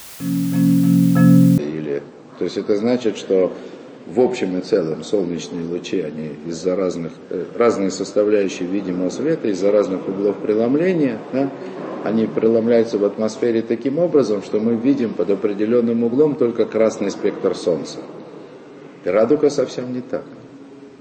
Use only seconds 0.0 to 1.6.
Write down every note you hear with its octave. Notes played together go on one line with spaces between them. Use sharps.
C3 F3 A#3 C#4
C3 F3 A#3 C#4
C3 F3 A#3 C#4
C3 F3 A#3 C#4